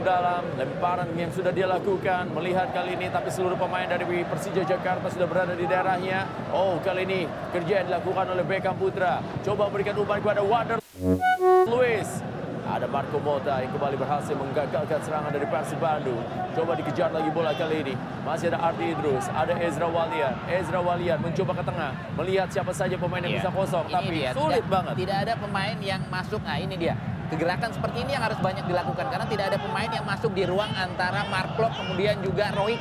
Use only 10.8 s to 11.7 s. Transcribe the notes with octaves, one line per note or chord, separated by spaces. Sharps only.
F#2
F#5
F#4